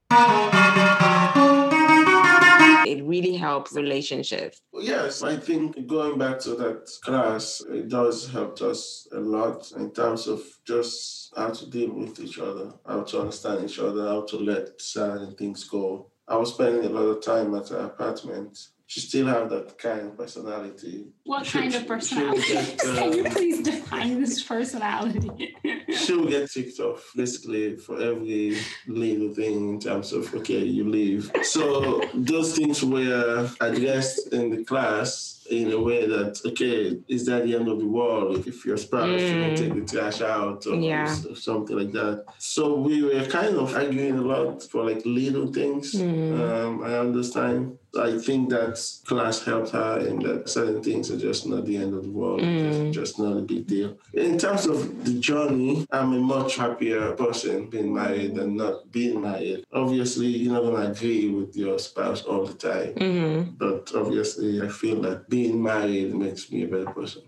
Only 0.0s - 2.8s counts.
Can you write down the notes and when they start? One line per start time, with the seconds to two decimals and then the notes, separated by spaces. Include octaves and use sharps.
0.11 A#3
0.28 G#3
0.52 F#3
0.76 F#3
1.00 F3
1.35 C#4
1.71 D#4
1.88 D#4
2.06 F#4
2.24 F4
2.41 F4
2.59 D#4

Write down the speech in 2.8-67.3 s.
It really helps relationships. Yes, I think going back to that class, it does help us a lot in terms of just how to deal with each other, how to understand each other, how to let certain things go. I was spending a lot of time at her apartment she still have that kind of personality. What She- kind of personality? get, Can you um, please define this personality? she will get ticked off basically for every little thing in terms of okay you leave so those things were addressed in the class in a way that okay is that the end of the world if your spouse Mm. will take the trash out or Yeah. something like that so we were kind of arguing a lot for like little things Mm. um, i understand I think that class helped her in that certain things are just not the end of the world, Mm. just, just not a big deal. In terms of the journey, I'm a much happier person being married than not being married. Obviously, you're not going to agree with your spouse all the time, Mm-hmm. but obviously, I feel that being married makes me a better person.